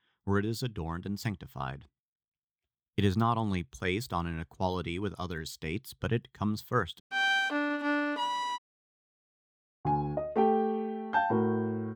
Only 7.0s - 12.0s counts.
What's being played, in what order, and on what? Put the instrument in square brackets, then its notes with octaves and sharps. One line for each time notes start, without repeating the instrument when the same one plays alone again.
[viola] G5
D4
D4
B5
[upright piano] D2 G#5
D#5
A3 G4 A4 G5
F5 G5 A5 G6
A2 A3 F#4 A#4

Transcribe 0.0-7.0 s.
where it is adorned and sanctified. It is not only placed on an equality with other estates, but it comes first